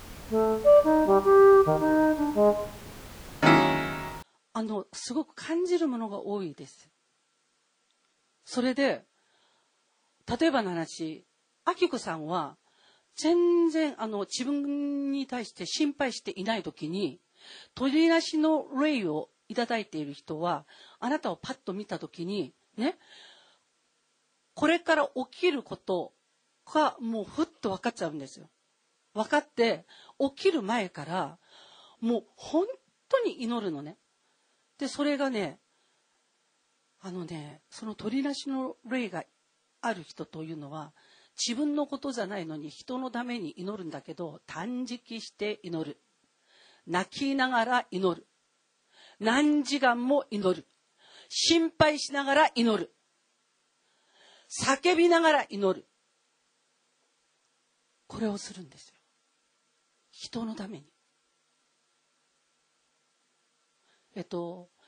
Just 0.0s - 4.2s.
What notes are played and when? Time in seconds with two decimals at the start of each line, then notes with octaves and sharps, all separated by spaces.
0.29 A3
0.64 D5
0.84 D#4
1.06 G3
1.24 G4
1.65 D#3
1.79 D#4
2.16 D4
2.34 G#3
3.43 D#3 F#3 G#3 A#3 C#4 E4